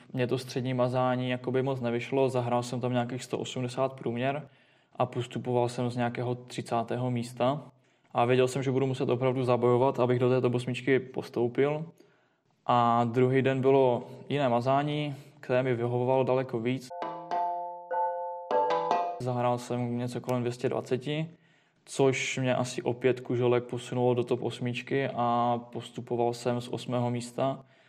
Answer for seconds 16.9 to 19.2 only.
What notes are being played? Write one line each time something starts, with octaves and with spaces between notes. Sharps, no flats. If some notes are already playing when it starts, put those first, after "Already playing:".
Already playing: C5 F5 A5
E3
F3 C5 F5 A5 C6
C5 F5 A5 C6
D3 B4 D5 A5 C6
E3
F3